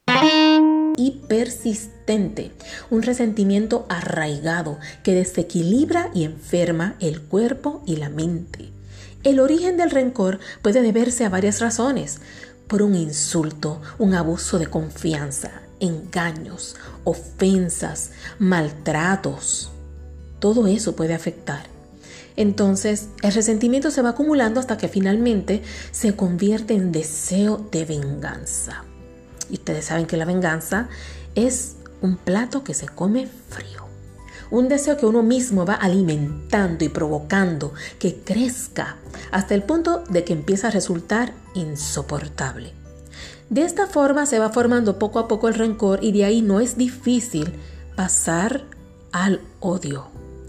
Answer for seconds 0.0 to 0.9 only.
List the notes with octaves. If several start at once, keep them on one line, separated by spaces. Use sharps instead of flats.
B3
C4
D#4